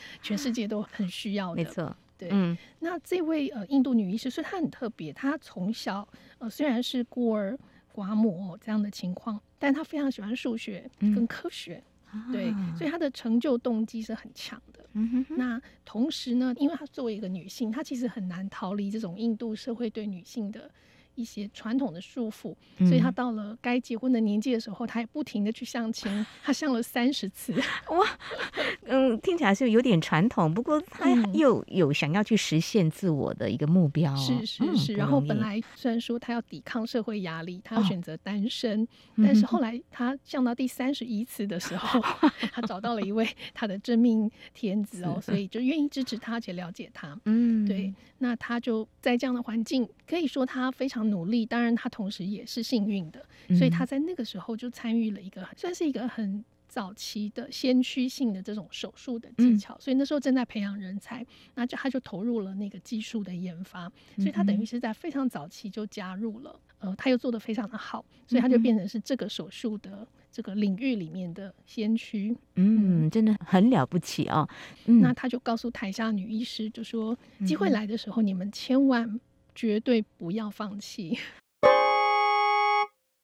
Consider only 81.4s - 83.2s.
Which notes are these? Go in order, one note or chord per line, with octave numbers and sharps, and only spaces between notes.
G#4 C5 D5 C#6